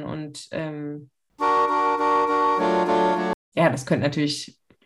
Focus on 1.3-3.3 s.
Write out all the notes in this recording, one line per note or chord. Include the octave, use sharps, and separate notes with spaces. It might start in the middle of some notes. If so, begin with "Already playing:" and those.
D4 F#4 A#4
D4 F#4 A#4
D4 F#4 A#4
D4 F#4 A#4
F#3 A3 D4 F4
F#3 A3 D4 F4
F#3 A3 D4